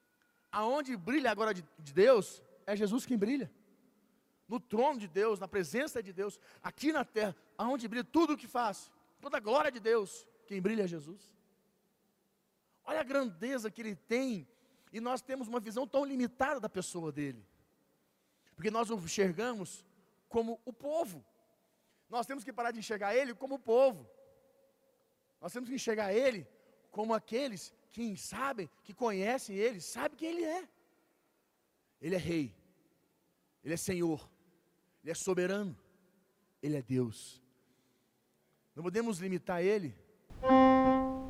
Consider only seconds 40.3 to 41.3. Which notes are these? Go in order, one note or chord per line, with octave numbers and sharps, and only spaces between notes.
C4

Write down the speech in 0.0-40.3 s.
Aonde brilha a glória de Deus, é Jesus quem brilha. No trono de Deus, na presença de Deus, aqui na terra, aonde brilha tudo o que faz, toda a glória de Deus, quem brilha é Jesus. Olha a grandeza que ele tem, e nós temos uma visão tão limitada da pessoa dele, porque nós o enxergamos como o povo. Nós temos que parar de enxergar ele como o povo. Nós temos que enxergar ele como aqueles que sabem, que conhecem ele, sabem quem ele é. Ele é rei, ele é senhor, ele é soberano, ele é Deus. Não podemos limitar ele